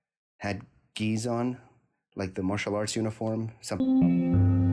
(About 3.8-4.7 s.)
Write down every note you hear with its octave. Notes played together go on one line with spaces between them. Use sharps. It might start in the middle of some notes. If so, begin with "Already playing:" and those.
Already playing: C4
F3
G2